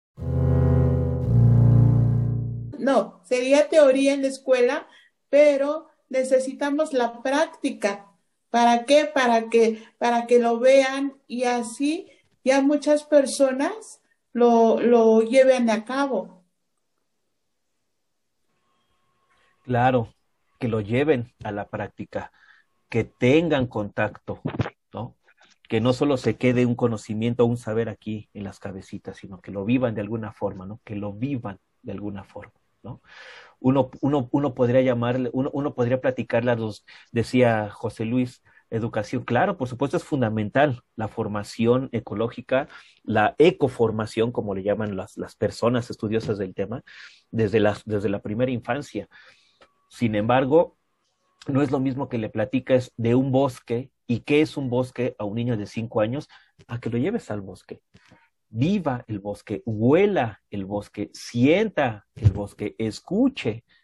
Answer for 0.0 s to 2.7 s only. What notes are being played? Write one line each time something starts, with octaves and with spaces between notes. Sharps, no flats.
E2 C3
A#1 D3